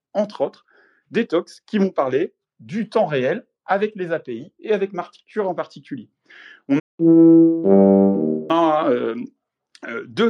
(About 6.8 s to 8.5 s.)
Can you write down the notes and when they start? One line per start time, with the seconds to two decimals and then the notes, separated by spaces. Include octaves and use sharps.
7.00 E3
7.64 G2
8.14 D#2